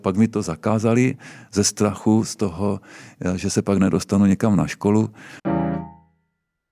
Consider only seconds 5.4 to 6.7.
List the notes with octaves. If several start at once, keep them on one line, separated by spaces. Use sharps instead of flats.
E2 C#3 E3 G3